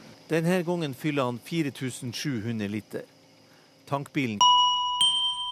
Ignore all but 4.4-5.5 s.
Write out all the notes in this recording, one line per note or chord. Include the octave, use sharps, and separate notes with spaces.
B5
G7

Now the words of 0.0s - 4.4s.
Denne gangen fyller han 4700 liter. Tankbilen